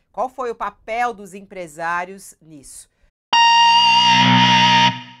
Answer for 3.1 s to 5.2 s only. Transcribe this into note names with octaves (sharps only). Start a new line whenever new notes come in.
B1 A#5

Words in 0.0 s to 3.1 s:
Qual foi o papel dos empresários nisso?